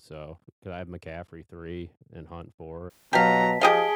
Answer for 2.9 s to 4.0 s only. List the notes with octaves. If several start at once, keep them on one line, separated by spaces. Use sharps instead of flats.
B2 F#3 G4 F5 A5 A#5 B6
F3 G4 G#4 D#5 F5 A5 D7 G7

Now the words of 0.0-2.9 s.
So, because I have McCaffrey three and Hunt four.